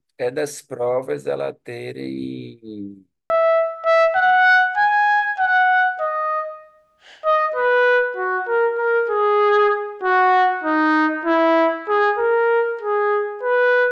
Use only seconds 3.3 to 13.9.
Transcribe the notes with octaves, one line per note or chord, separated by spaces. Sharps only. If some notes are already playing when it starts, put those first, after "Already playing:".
Already playing: E5
E5
F#5
G#5
F#5
D#5
D#5
B4
F#4
A#4
A#4
G#4
F#4
D#4
E4
G#4
A#4
G#4
B4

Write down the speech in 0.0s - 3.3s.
é das provas ela terem